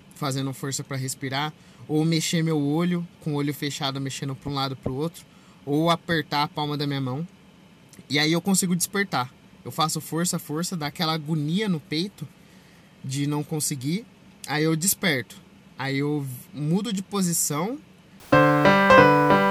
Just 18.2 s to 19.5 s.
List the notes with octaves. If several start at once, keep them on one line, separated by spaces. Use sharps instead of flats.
D3 C5
G3
C5
D3 B4
G3